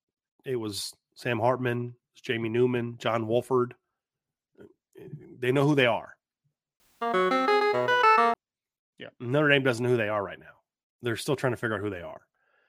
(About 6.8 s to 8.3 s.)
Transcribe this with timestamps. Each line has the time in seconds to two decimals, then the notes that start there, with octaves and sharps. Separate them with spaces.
7.02 A#3
7.14 F#3
7.31 C4
7.48 G#4
7.61 G#4
7.74 B2
7.88 B4
8.03 A4
8.18 A#3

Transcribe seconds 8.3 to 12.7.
Yeah. Notre Dame doesn't know who they are right now. They're still trying to figure out who they are.